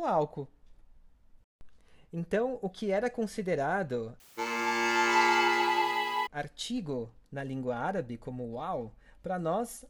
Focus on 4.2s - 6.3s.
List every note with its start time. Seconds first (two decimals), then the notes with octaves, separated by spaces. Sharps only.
4.38 A#2 A5
5.03 G#4 B5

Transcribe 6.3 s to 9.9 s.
artigo na língua árabe como uau, para nós